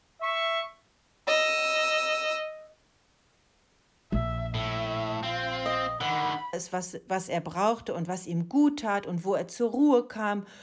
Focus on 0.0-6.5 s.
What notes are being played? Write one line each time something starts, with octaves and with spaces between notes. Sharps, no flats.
E5 C#6
D#5 E6
A#1 E5
A2 E5
C4 F4
D#5
D3 D#3 F#5 B5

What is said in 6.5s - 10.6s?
es, was, was er brauchte und was ihm gut tat und wo er zur Ruhe kam,